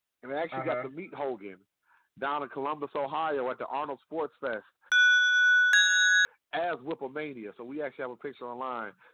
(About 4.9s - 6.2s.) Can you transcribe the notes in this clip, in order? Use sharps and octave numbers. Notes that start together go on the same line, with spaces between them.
F#6
G#6